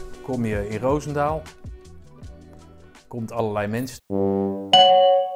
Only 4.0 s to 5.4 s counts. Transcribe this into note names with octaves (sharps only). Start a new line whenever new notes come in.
G2
C#5 F#5 F#7